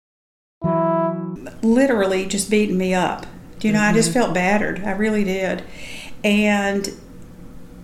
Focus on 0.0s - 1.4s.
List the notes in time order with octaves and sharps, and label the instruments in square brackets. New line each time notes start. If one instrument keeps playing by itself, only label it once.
[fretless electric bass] E3 F#3 [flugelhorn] E4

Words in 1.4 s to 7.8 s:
literally just beaten me up. You know, mm-hmm. I just mm-hmm. felt battered. I really did. And